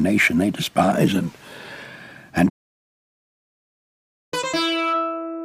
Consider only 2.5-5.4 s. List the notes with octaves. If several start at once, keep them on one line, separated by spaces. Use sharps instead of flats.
B4
C5
E4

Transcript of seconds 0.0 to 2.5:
nation they despise and, and